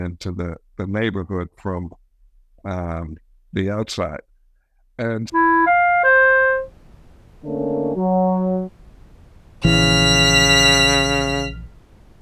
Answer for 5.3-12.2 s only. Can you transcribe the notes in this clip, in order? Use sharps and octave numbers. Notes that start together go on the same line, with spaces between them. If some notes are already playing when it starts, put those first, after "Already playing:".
E4
F5
C5
D3 D#3 A3 A#3 C#4
F#3
A#1 C#3 E3 F6 B6